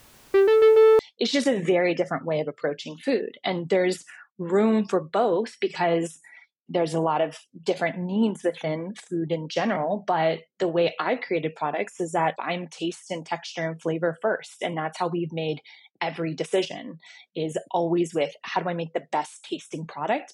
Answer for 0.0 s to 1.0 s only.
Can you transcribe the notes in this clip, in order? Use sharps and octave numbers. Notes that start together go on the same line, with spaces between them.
G4
A4
A4
A4